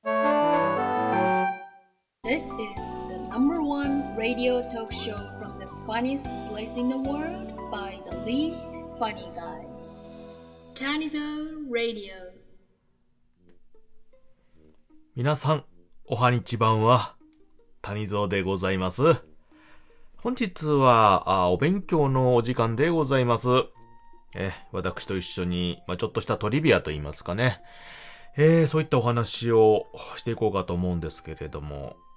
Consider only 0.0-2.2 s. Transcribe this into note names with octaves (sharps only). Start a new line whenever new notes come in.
A3 C#5
D4
D5
E3
C#5
G2
B3 A4
A2
F#3 G5